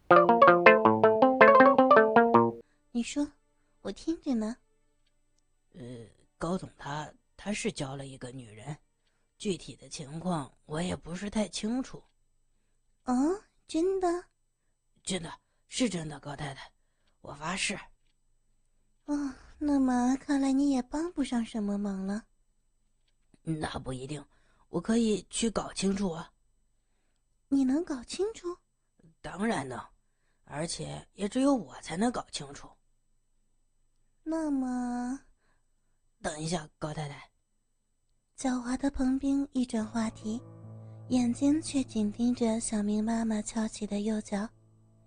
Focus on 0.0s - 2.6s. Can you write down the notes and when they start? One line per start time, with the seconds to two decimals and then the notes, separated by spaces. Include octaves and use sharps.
0.11 F3
0.16 D5
0.29 A#3
0.42 C#5
0.47 F3
0.66 A3 C5
0.85 A2
1.04 A3
1.22 C4
1.41 A3 C5
1.48 C#5
1.55 C5
1.60 C4
1.66 C#5
1.78 C4
1.91 D5
1.96 A3
2.16 A#3
2.34 A#2